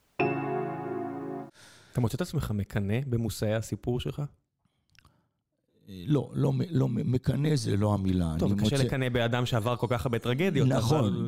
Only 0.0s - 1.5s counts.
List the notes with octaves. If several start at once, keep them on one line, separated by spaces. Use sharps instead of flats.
A1 C#3 F4 F#4 G#4 E7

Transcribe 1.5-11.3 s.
אתה מוצא את עצמך מקנא במושאי הסיפור שלך? לא, לא, לא, מקנא זה לא המילה. טוב, קשה מוצא... לקנא באדם שעבר כל כך הרבה טרגדיות. נכון, אבל...